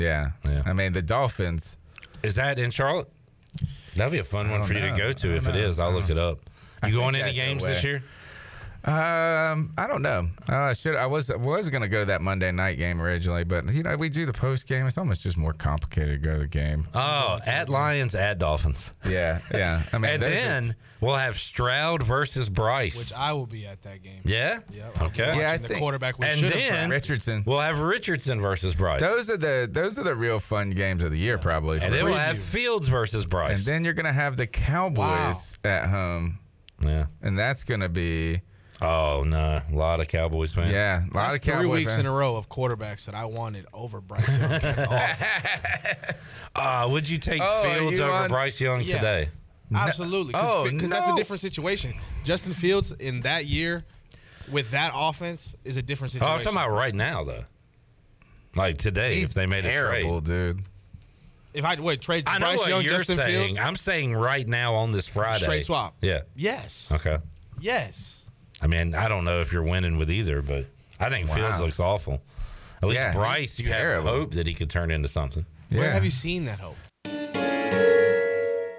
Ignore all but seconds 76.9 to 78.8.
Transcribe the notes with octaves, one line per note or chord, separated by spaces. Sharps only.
D4
C#4 D4 E4 F4 G#4 A4
A#4 C#5 E5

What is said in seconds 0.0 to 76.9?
Yeah. Yeah. I mean, the Dolphins. Is that in Charlotte? That'd be a fun one for you to go to. If know. is, I'll look it up. You think going any games this year? Um, I don't know. Uh, I should. I was was going to go to that Monday night game originally, but you know we do the post game. It's almost just more complicated to go to the game. Oh, at Lions, at Dolphins. Yeah, yeah. I mean, and those are- then we'll have Stroud versus Bryce. Which I will be at that game. yeah? Yeah. Okay. Yeah, I Watching the think- quarterback we and should have then. Richardson. we'll have Richardson versus Bryce. Those are the those are the real fun games of the year, probably. and then we'll have Fields versus Bryce. and then you're gonna have the Cowboys at home, yeah. and that's gonna be Oh no, a lot of Cowboys fans. yeah, a lot That's of Cowboys. three weeks fans. in a row of quarterbacks that I wanted over Bryce Young. Awesome. Uh, would you take Oh, Fields you over on- Bryce Young Yeah. today? Absolutely. Oh, because that's a different situation. Justin Fields in that year with that offense is a different situation. Oh, situation. I'm talking about right now though. Like today, He's if they made terrible, a trade. dude. if I wait trade I know Bryce what Young, you're Justin saying. Fields. I'm saying right now on this Friday. Straight swap. Yeah. Yes. Okay. Yes. I mean, I don't know if you're winning with either, but I think Wow. Fields looks awful. At least Yeah, Bryce, he's you have terrible. hope that he could turn into something. Where have you seen that hope?